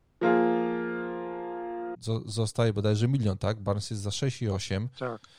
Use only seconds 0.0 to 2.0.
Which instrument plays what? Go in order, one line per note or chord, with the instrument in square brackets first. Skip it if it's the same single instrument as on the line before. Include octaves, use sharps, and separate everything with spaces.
[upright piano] F3 A#3 F4 G#4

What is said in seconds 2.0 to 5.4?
zostaje bodajże milion, tak? Barnes jest za 6,8. Tak.